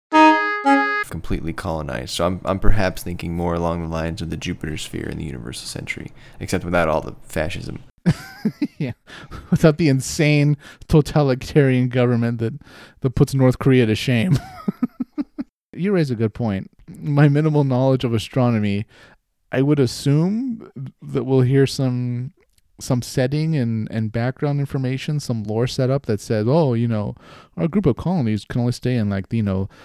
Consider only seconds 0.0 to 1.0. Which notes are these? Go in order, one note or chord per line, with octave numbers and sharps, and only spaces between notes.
D#4 G#4
C#4 G#4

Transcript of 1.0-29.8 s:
completely colonized. So I'm I'm perhaps thinking more along the lines of the Jupiter sphere in the universal century, except without all the fascism. yeah, without the insane totalitarian government that that puts North Korea to shame. you raise a good point. My minimal knowledge of astronomy, I would assume that we'll hear some some setting and, and background information, some lore setup that says, oh, you know, our group of colonies can only stay in like you know